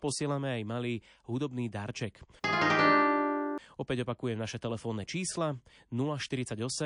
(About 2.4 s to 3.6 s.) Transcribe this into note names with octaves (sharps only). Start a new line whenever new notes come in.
G#4
F4
D#4
G4
D4